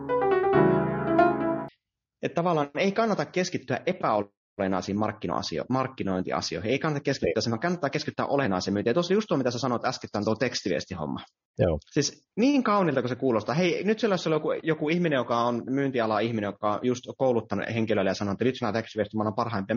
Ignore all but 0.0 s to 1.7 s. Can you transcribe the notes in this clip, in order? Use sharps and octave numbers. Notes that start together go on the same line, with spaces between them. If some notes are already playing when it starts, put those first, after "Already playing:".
Already playing: D#2 C#3
B4
G4
F#4
G4
D2 C#3 E3 G3 F#4
E4
F4
E4